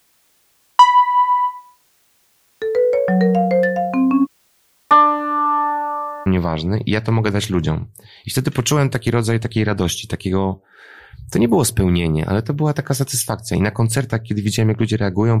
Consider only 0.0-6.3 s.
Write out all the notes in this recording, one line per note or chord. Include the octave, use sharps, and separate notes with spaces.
B5
A4
B4
C#5
F#3
A#4
F5
C5
A6
F5
C4
C#4
D4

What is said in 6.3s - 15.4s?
mnie ważny i ja to mogę dać ludziom. I wtedy poczułem taki rodzaj takiej radości, takiego, to nie było spełnienie, ale to była taka satysfakcja. I na koncertach, kiedy widziałem, jak ludzie reagują,